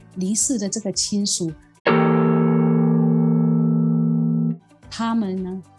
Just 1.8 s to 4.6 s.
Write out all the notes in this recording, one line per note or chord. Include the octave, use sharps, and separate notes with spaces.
E3 A#3 G4 A4 A#4 C#5